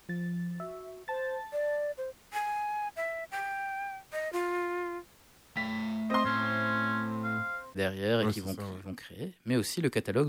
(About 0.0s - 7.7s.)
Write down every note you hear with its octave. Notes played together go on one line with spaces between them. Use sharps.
F3 A6
F#4 E5
C5 A5 A6
D5
C5
G#5
E5
G5
D#5
F4
A3 G5 B6
C4 D#5 C6
A2 C#4
F5